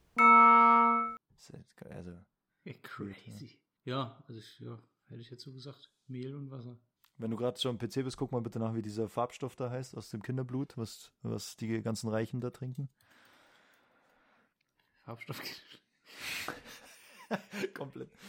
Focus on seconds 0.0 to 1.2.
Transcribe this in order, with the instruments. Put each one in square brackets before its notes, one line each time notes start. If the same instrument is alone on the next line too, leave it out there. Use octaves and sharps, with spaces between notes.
[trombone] A#3 [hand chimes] E6 C#7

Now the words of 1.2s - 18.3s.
Also, Ja, crazy. Ja, also ich, ja, hätte ich jetzt so gesagt. Mehl und Wasser. Wenn du gerade schon am PC bist, guck mal bitte nach, wie dieser Farbstoff da heißt aus dem Kinderblut, was, was die ganzen Reichen da trinken. Farbstoff. Komplett,